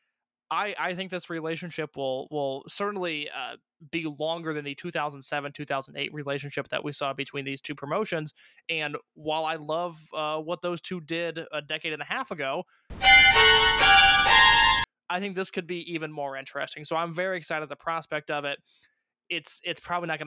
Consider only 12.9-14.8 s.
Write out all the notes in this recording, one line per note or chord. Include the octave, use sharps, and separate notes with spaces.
G5 F#6 A6 C7
A4 A#5 C#6 F#6 G6
G5 D6 F6 F#6 G#6
A5 A#5 C6 G#6 A6